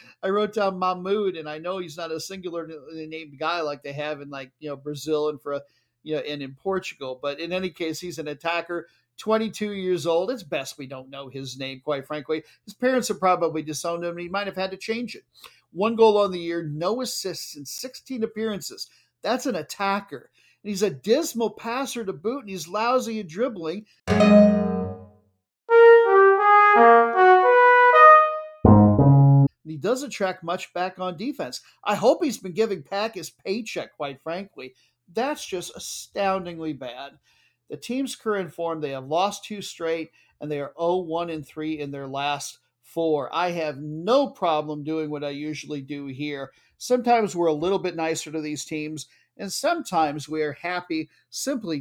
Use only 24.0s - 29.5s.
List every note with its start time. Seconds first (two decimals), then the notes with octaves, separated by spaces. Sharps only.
24.08 F#2 G#3
24.20 D#5
25.70 A#4
26.06 G4
26.39 G#4
26.76 A#3
27.15 F#4
27.44 B4
27.93 D#5
28.65 G#2
28.98 C#3